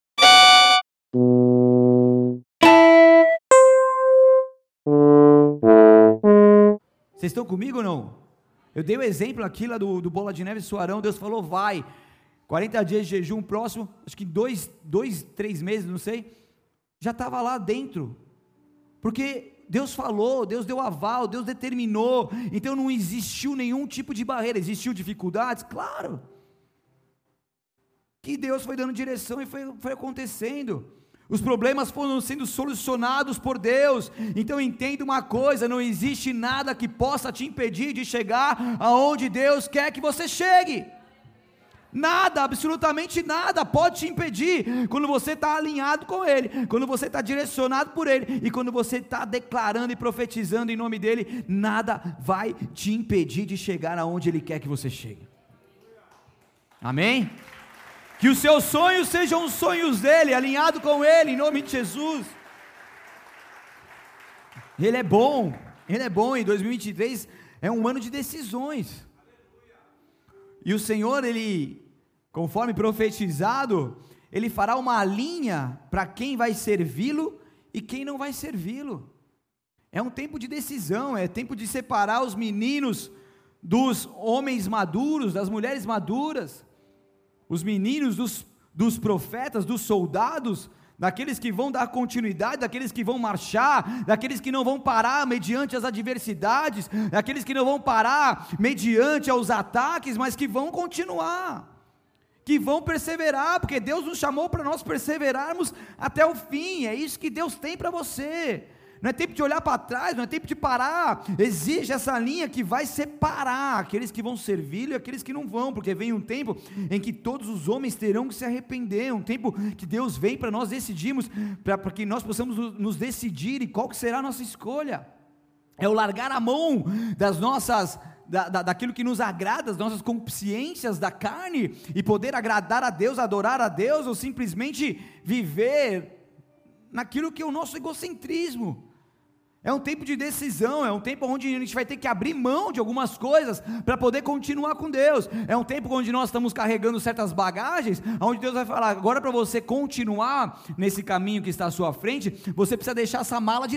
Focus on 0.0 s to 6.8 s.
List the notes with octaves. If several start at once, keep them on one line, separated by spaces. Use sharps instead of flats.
F#5 D6
B2
E4 E5 A5
C5
D3
A2
G#3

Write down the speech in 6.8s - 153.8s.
Vocês estão comigo ou não? Eu dei o exemplo aqui lá do, do Bola de Neve Suarão, Deus falou, vai, 40 dias de jejum próximo, acho que dois, dois três meses, não sei, já estava lá dentro. Porque Deus falou, Deus deu aval, Deus determinou, então não existiu nenhum tipo de barreira, existiu dificuldades? Claro. Que Deus foi dando direção e foi, foi acontecendo. Os problemas foram sendo solucionados por Deus. Então entenda uma coisa: não existe nada que possa te impedir de chegar aonde Deus quer que você chegue. Nada, absolutamente nada pode te impedir quando você está alinhado com Ele, quando você está direcionado por Ele e quando você está declarando e profetizando em nome dEle, nada vai te impedir de chegar aonde Ele quer que você chegue. Amém? Que os seus sonhos sejam os sonhos dEle, alinhado com Ele, em nome de Jesus. Ele é bom, Ele é bom, em 2023 é um ano de decisões. E o Senhor, Ele, conforme profetizado, Ele fará uma linha para quem vai servi-lo e quem não vai servi-lo. É um tempo de decisão, é tempo de separar os meninos dos homens maduros, das mulheres maduras, os meninos dos, dos profetas, dos soldados, daqueles que vão dar continuidade, daqueles que vão marchar, daqueles que não vão parar mediante as adversidades, daqueles que não vão parar mediante os ataques, mas que vão continuar. Que vão perseverar, porque Deus nos chamou para nós perseverarmos até o fim, é isso que Deus tem para você não é tempo de olhar para trás, não é tempo de parar. Exige essa linha que vai separar aqueles que vão servi-lo e aqueles que não vão, porque vem um tempo em que todos os homens terão que se arrepender, um tempo que Deus vem para nós decidirmos, para que nós possamos nos decidir e qual que será a nossa escolha. É o largar a mão das nossas da, da, daquilo que nos agrada, das nossas consciências da carne, e poder agradar a Deus, adorar a Deus, ou simplesmente viver naquilo que é o nosso egocentrismo. É um tempo de decisão, é um tempo onde a gente vai ter que abrir mão de algumas coisas para poder continuar com Deus. É um tempo onde nós estamos carregando certas bagagens, onde Deus vai falar: agora para você continuar nesse caminho que está à sua frente, você precisa deixar essa mala de